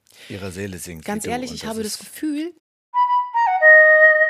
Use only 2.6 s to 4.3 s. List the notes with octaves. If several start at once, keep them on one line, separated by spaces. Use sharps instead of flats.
B5
B5
A#5
F#5
D#5